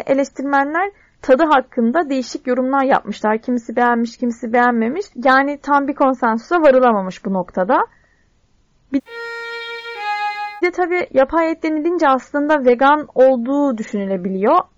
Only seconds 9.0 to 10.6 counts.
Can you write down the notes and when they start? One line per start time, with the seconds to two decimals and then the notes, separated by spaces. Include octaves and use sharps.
9.09 A#4
9.98 G#4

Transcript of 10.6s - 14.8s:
de tabii yapay et denilince aslında vegan olduğu düşünülebiliyor.